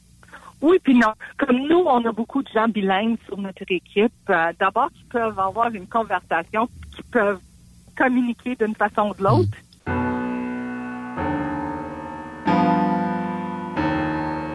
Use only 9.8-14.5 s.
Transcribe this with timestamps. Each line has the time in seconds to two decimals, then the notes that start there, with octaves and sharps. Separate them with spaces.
9.87 B1 B2 B3
11.16 F1 D#2 D3
12.46 G2 F3 B3 F4
13.76 F1 D#2 D#3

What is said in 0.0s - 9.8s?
Oui, puis non. Comme nous, on a beaucoup de gens bilingues sur notre équipe. D'abord, qui peuvent avoir une conversation, qui peuvent communiquer d'une façon ou de l'autre,